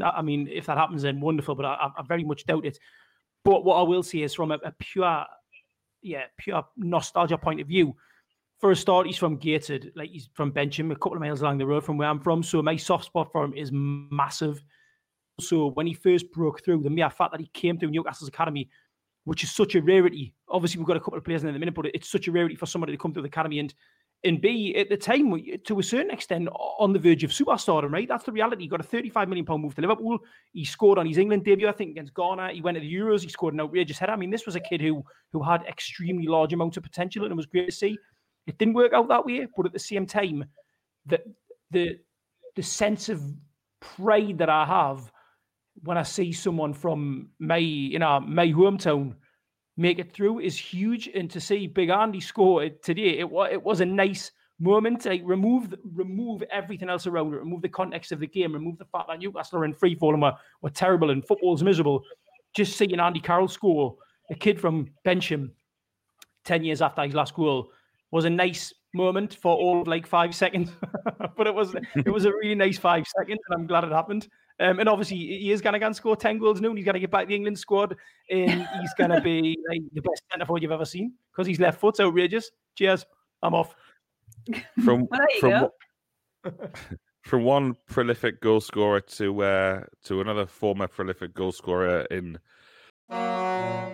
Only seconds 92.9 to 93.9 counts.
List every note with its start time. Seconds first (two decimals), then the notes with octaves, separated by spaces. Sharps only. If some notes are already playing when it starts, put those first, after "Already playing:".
93.11 F#3 A#3
93.33 F#4
93.56 A#2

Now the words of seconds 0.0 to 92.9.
I, I mean, if that happens, then wonderful, but I, I, very much doubt it. But what I will say is from a, a pure, yeah, pure nostalgia point of view, for a start, he's from Gateshead, like he's from Bensham, a couple of miles along the road from where I'm from. So my soft spot for him is massive. So when he first broke through, the mere fact that he came through Newcastle's academy, which is such a rarity. Obviously, we've got a couple of players in the minute, but it's such a rarity for somebody to come through the academy and and B at the time to a certain extent on the verge of superstardom. Right, that's the reality. He got a 35 million pound move to Liverpool. He scored on his England debut, I think, against Ghana. He went to the Euros. He scored an outrageous header. I mean, this was a kid who who had extremely large amounts of potential, and it was great to see. It didn't work out that way, but at the same time, the the the sense of pride that I have when I see someone from my you know my hometown make it through is huge. And to see Big Andy score today, it was it was a nice moment. Like remove remove everything else around it, remove the context of the game, remove the fact that Newcastle are in free fall and were, were terrible and football's miserable. Just seeing Andy Carroll score, a kid from Bensham, ten years after his last goal, was a nice moment for all of like five seconds, but it was it was a really nice five seconds, and I'm glad it happened. Um, and obviously, he is going to go score ten goals now. and He's going to get back the England squad, and he's going to be like, the best centre forward you've ever seen because he's left foot's outrageous. Cheers, I'm off. From from, from one prolific goal scorer to uh, to another former prolific goal scorer in